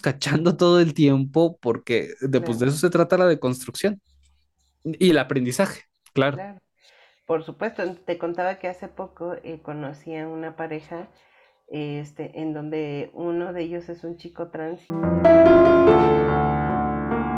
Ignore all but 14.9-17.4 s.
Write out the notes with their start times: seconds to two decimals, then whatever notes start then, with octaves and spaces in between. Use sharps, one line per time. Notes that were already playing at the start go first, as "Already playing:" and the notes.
Already playing: E3 G3
15.03 F2
15.25 E4
15.45 E3 F4
15.65 F4
15.87 D2 A4
16.28 D2
16.69 D2
17.11 A#3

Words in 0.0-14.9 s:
cachando todo el tiempo porque de, pues, de eso se trata la deconstrucción y el aprendizaje, claro. Claro. Por supuesto, te contaba que hace poco eh, conocí a una pareja este, en donde uno de ellos es un chico trans